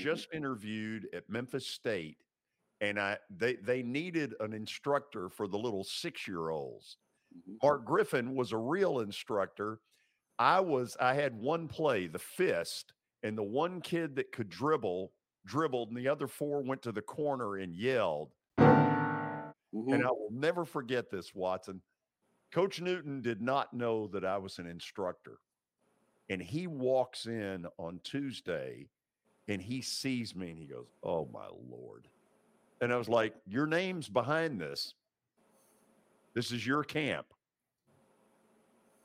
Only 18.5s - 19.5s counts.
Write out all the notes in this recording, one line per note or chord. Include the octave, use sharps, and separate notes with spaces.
A1 D3 D#3 B3 D4 A#4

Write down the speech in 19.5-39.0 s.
And mm-hmm. I will never forget this, Watson. Coach Newton did not know that I was an instructor. And he walks in on Tuesday and he sees me and he goes, Oh my Lord. And I was like, Your name's behind this. This is your camp.